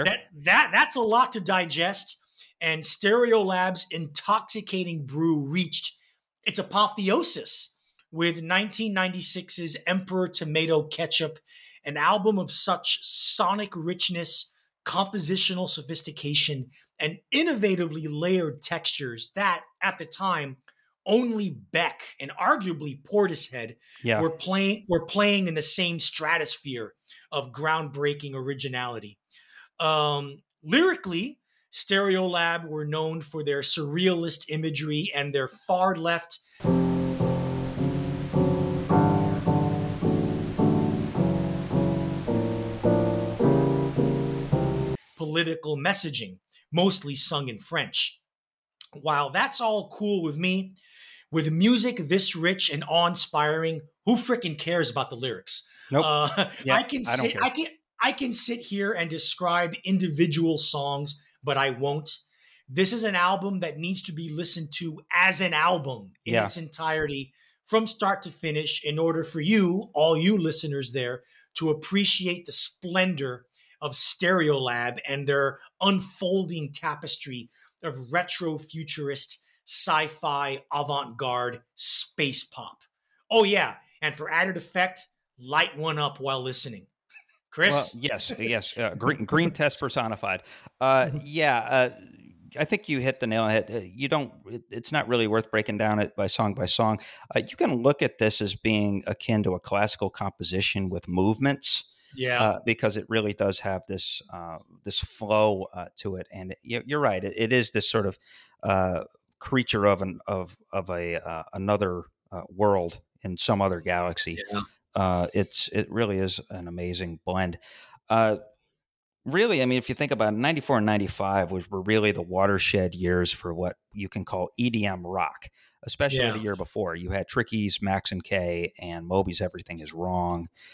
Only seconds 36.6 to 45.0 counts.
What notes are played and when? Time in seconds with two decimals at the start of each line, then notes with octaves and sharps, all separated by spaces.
36.64 F1 F2 C3
37.20 F1 F2 C3
37.77 G1 F2 C#3 F#3
38.33 G1 F2 C#3 F#3
38.89 A1 G2 D3
39.45 A1 G2 D3
40.02 A1 G2 D3 F#3 A3
40.58 A1 G2 D3 F#3 A3
41.15 F#2 C#3 E3
41.70 F#2 C#3 E3
42.27 A2 F3 A#3 D4
42.83 A2 F3 A#3 D4
43.39 C#3 E3 G3 A#3
43.96 C#3 E3 G3 A#3
44.52 C#2 C3 E3 G3 C4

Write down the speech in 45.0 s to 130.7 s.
political messaging, mostly sung in French. While that's all cool with me, with music this rich and awe-inspiring, who freaking cares about the lyrics? Nope. Uh, yeah, I can I, I can I can sit here and describe individual songs, but I won't. This is an album that needs to be listened to as an album in yeah. its entirety from start to finish in order for you, all you listeners there, to appreciate the splendor of Stereolab and their unfolding tapestry of retro futurist, sci fi, avant garde space pop. Oh, yeah. And for added effect, light one up while listening. Chris? Well, yes, yes. Uh, green, green test personified. Uh, yeah. Uh, I think you hit the nail on the head. Uh, you don't. It, it's not really worth breaking down it by song by song. Uh, you can look at this as being akin to a classical composition with movements. Yeah, uh, because it really does have this uh, this flow uh, to it, and you're right. It, it is this sort of uh, creature of an of of a another world in some other galaxy. Yeah. it's it really is an amazing blend really, I mean, if you think about it, 94 and 95 was, were really the watershed years for what you can call EDM rock, especially yeah. the year before. You had Tricky's Maxinquaye and Moby's Everything is Wrong